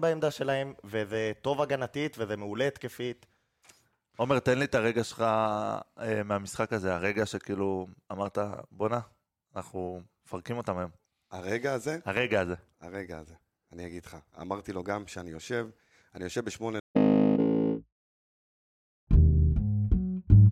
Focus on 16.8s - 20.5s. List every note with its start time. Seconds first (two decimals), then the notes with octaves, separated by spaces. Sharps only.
16.95 G#1
17.38 A1
19.11 E1 D#2
19.56 G#2
19.92 F#3
20.30 G#2 F#3